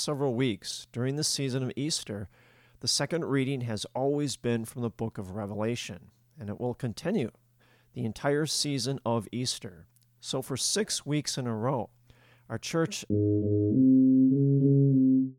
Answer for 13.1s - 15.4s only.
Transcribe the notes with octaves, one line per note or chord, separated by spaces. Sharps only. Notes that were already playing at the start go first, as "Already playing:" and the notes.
Already playing: G#2
G#2
C3
C#3
C#3
C3